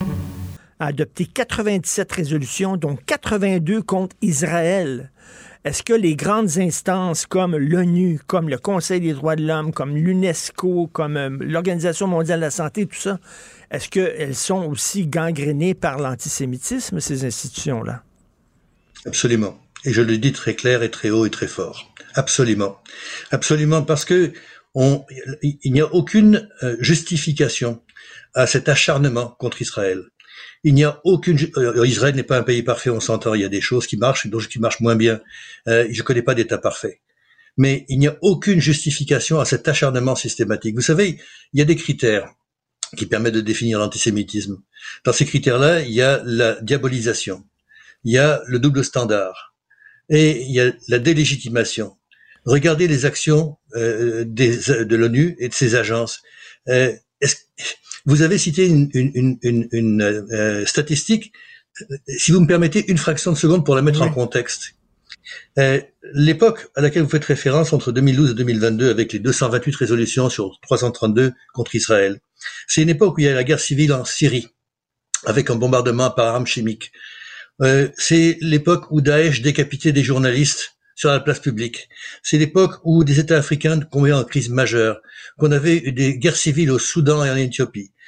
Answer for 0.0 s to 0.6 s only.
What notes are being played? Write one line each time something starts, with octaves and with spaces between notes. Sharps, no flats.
F#3
D3
F#2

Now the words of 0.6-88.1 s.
a adopté 97 résolutions, dont 82 contre Israël. Est-ce que les grandes instances comme l'ONU, comme le Conseil des droits de l'homme, comme l'UNESCO, comme euh, l'Organisation mondiale de la santé, tout ça, est-ce qu'elles sont aussi gangrénées par l'antisémitisme, ces institutions-là? Absolument. Et je le dis très clair et très haut et très fort. Absolument. Absolument parce que on, il n'y a aucune euh, justification à cet acharnement contre Israël. Il n'y a aucune. Euh, Israël n'est pas un pays parfait, on s'entend. Il y a des choses qui marchent, d'autres qui marchent moins bien. Euh, je ne connais pas d'État parfait. Mais il n'y a aucune justification à cet acharnement systématique. Vous savez, il y a des critères qui permettent de définir l'antisémitisme. Dans ces critères-là, il y a la diabolisation, il y a le double standard, et il y a la délégitimation. Regardez les actions euh, des, de l'ONU et de ses agences. Euh, vous avez cité une, une, une, une euh, statistique. Si vous me permettez une fraction de seconde pour la mettre en contexte. Euh, L'époque à laquelle vous faites référence entre 2012 et 2022 avec les 228 résolutions sur 332 contre Israël, c'est une époque où il y a la guerre civile en Syrie avec un bombardement par armes chimiques. Euh, c'est l'époque où Daesh décapitait des journalistes sur la place publique. C'est l'époque où des États africains tombaient en crise majeure, qu'on avait des guerres civiles au Soudan et en Éthiopie,